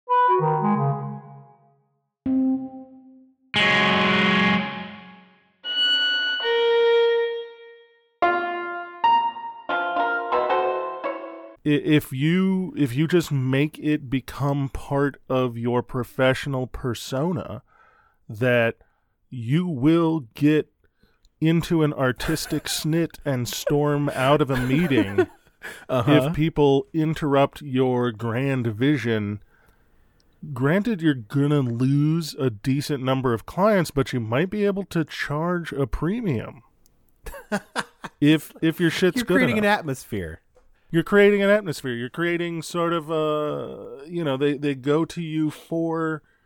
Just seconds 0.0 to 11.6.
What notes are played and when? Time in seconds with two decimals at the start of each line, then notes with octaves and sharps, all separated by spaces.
0.10 B4
0.29 F#4
0.40 D#3
0.63 G#3
0.77 C#3
2.26 C4
3.56 F#3 G#3
5.67 F#6
6.43 A#4
8.22 F4
9.04 A#5
9.69 E3 F3 F4
9.96 F4 A#4
10.32 B2 E3 E4 C6
10.49 E3 F#4 A4 C5
11.04 E4 C#5